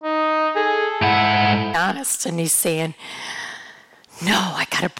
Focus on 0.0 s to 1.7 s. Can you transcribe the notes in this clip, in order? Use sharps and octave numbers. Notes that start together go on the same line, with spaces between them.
D#4
G#4 A4
G#2 E4 F#5